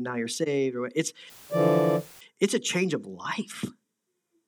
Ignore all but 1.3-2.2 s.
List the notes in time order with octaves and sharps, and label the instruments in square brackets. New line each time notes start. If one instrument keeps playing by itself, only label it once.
[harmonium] D3 E3 F3 D5